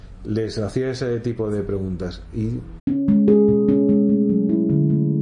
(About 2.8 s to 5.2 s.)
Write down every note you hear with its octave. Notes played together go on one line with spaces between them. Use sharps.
C#4
G#3
G#4
B2
C#4
G#3
A3
F#3
E4
D3
A3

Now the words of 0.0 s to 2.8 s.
les hacía ese tipo de preguntas. Y